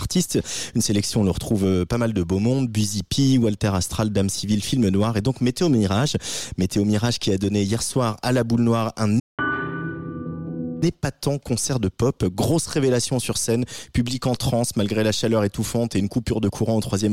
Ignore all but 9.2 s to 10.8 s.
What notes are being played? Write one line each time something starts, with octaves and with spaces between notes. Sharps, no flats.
C3 D6 F#6
E3
E3
B3
E3
B3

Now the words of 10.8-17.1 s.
épatant concert de pop, grosse révélation sur scène, public en transe malgré la chaleur étouffante et une coupure de courant au troisième